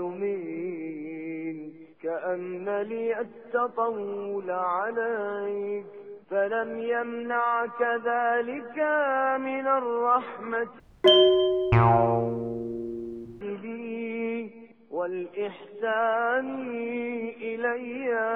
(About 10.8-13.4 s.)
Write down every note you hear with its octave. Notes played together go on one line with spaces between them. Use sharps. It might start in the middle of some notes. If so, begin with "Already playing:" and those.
F#4 D#5 G7
A#2